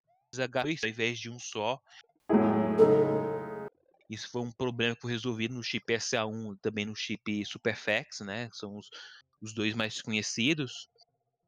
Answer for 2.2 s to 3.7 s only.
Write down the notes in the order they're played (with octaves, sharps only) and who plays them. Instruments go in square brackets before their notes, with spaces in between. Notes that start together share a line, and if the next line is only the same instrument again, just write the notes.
[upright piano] A2 F#3 A3 E4 G#4
[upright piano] C#3 G#3 D#4 [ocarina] A4